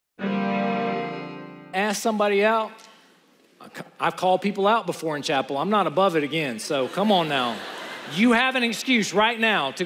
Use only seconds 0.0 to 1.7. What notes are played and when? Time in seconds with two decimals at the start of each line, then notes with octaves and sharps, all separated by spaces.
0.20 D3 F3 G3 A#3 C4